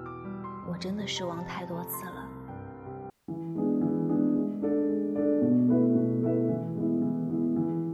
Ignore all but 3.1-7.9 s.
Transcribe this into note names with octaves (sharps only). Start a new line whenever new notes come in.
E3
G#3 B3 D4 G#4
E3
G#3 B3 D4 G#4
G#3
D4 A4 D5
G#3
D4 A4 D5
B2
A3 E4 B4 E5
B2
A3 E4 B4 E5
E3
G#3 B3 E4
E3
G#3 B3 E4
E3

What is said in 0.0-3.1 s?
我真的失望太多次了。